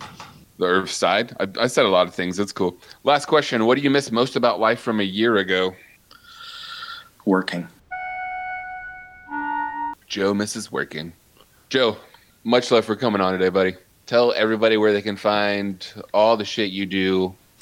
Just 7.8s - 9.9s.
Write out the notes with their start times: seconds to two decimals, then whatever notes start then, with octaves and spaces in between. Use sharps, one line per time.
7.92 F#5
9.29 D4 A#5